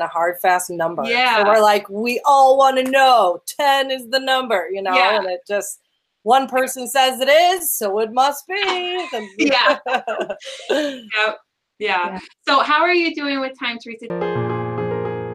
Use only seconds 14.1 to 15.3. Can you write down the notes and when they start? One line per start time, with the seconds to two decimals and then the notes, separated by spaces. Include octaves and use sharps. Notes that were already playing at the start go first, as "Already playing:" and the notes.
Already playing: F3 A#4 D5
14.21 G#4 C5
14.35 A#2
14.50 G#4
14.77 F3 G#4
14.91 A#4
15.05 G#4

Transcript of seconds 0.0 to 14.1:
a hard fast number. Yeah. So we're like, we all want to know 10 is the number, you know, yeah. and it just one person says it is, so it must be. yeah. yep. Yeah. yeah. So how are you doing with time, Teresa?